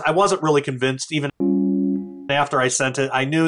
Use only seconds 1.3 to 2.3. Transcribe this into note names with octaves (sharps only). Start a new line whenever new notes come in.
G3 C#4 F4